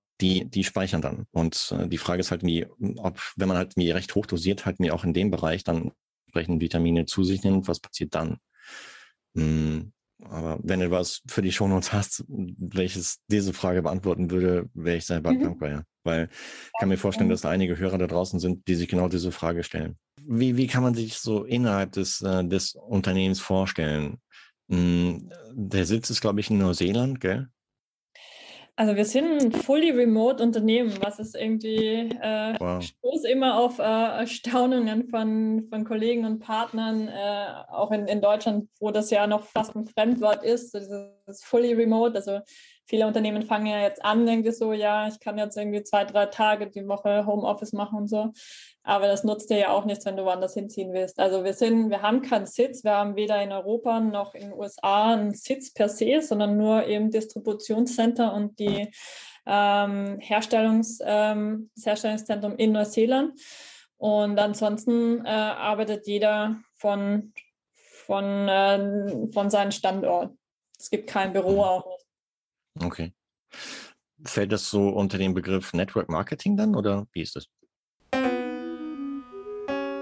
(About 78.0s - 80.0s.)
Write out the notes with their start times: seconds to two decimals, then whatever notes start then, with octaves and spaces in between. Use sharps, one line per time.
78.13 C4
78.24 B3 F4
78.42 D#4
78.60 E4
78.78 D#4
78.96 C#4
79.32 G4
79.44 G#4
79.68 C#4 G4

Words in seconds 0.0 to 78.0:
die, die speichern dann. Und äh, die Frage ist halt, wie, ob, wenn man halt wie recht hoch dosiert, halt mir auch in dem Bereich dann entsprechend Vitamine zu sich nimmt, was passiert dann? Hm, aber wenn du was für die Shownotes hast, welches diese Frage beantworten würde, wäre ich sehr mhm. dankbar, ja. Weil ich kann mir vorstellen, dass da einige Hörer da draußen sind, die sich genau diese Frage stellen. Wie, wie kann man sich so innerhalb des, äh, des Unternehmens vorstellen? Hm, der Sitz ist, glaube ich, in Neuseeland, gell? Also wir sind ein fully remote Unternehmen, was ist irgendwie äh, wow. stoß immer auf äh, Erstaunungen von, von Kollegen und Partnern, äh, auch in, in Deutschland, wo das ja noch fast ein Fremdwort ist, dieses fully remote. Also viele Unternehmen fangen ja jetzt an, irgendwie so, ja, ich kann jetzt irgendwie zwei, drei Tage die Woche Homeoffice machen und so. Aber das nutzt dir ja auch nichts, wenn du woanders hinziehen willst. Also wir sind, wir haben keinen Sitz, wir haben weder in Europa noch in den USA einen Sitz per se, sondern nur im Distributionscenter und die ähm, Herstellungs, ähm, das Herstellungszentrum in Neuseeland. Und ansonsten äh, arbeitet jeder von, von, äh, von seinem Standort. Es gibt kein Büro auch nicht. Okay. Fällt das so unter den Begriff Network Marketing dann oder wie ist das?